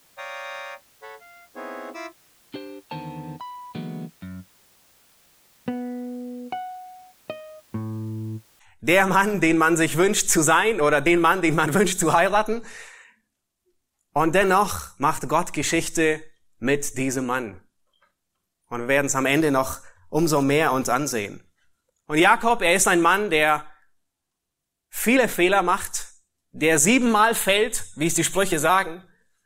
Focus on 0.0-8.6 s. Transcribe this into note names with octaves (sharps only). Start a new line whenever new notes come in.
C#5 D5 F5 G5 A#5 D#6
A4 C#5 F#5 B5
F5
B3 C4 D#4 E4 G#4 C#5
E4 F4 B5 D6 E6
D4 G4 C5
E2 D3 D#3 B3 C5 A5
B5
D3 E3 F#3 G#3 A#3 B3
F#2
B3
F#5
D#5
A2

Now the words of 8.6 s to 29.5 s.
der Mann, den man sich wünscht zu sein oder den Mann, den man wünscht zu heiraten. Und dennoch macht Gott Geschichte mit diesem Mann. Und wir werden es am Ende noch umso mehr uns ansehen. Und Jakob, er ist ein Mann, der viele Fehler macht, der siebenmal fällt, wie es die Sprüche sagen,